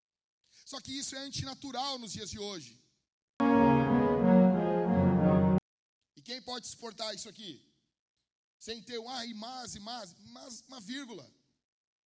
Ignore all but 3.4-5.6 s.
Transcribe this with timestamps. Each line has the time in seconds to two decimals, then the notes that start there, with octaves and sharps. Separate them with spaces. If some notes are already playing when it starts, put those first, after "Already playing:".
Already playing: A#3 C#4
3.56 D#2 C#3
3.89 G#3 B3
4.22 F#3 A#3
4.54 F3 G#3
4.87 F2 C#3 F#3 A#3
5.20 D#3 F#3